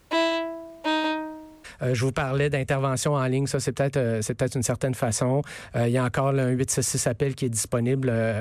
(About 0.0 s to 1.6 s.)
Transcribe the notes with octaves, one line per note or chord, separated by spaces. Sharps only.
E4
D#4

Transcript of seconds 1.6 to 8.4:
Euh, je vous parlais d'intervention en ligne. Ça, c'est peut-être c'est peut-être une certaine façon. il y a encore là, un 866 appel qui est disponible